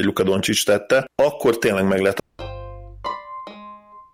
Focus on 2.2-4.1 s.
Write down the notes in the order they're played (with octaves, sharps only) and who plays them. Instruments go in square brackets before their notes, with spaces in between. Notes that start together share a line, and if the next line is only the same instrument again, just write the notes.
[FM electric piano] G1 [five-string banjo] F4 C5 G5
[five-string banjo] D5 B5 [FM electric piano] C6
[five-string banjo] G#3